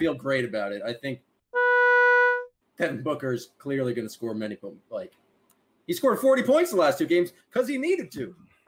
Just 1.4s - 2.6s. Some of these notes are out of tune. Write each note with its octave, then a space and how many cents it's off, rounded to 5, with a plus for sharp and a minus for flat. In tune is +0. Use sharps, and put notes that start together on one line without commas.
B4 -10